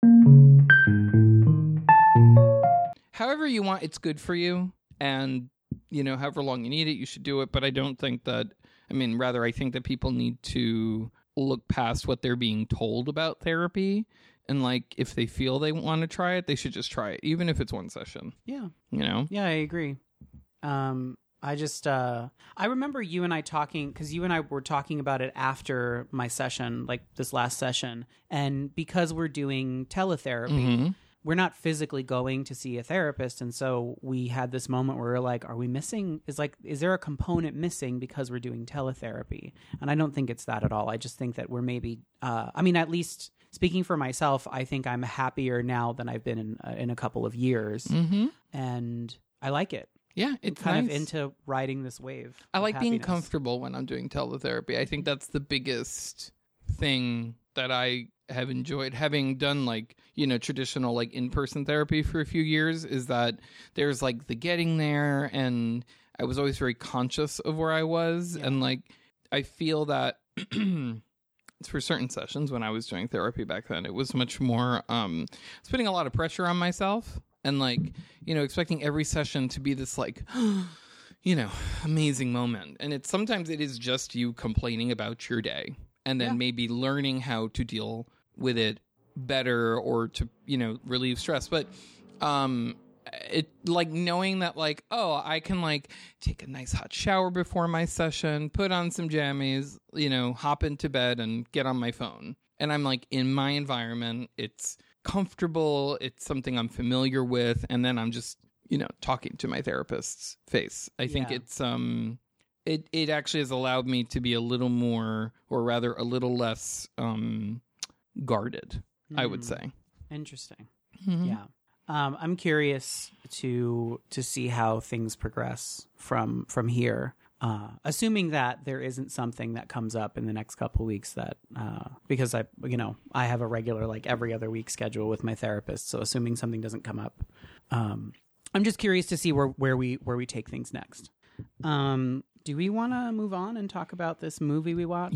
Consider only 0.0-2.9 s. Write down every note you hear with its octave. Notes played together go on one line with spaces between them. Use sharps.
A#3
C#3
G6
G#2
A2
D#3
A5
A#2
C#5
F5